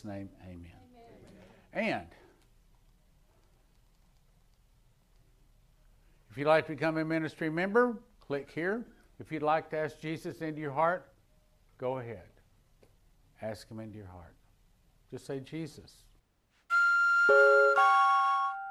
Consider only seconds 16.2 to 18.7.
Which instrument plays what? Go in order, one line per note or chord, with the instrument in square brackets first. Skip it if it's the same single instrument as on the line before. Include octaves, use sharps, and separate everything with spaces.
[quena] F6
[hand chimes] G#4 C#5
[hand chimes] G5 F6 [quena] C#6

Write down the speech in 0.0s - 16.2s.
name, amen. amen. And if you'd like to become a ministry member, click here. If you'd like to ask Jesus into your heart, go ahead. Ask him into your heart. Just say, Jesus,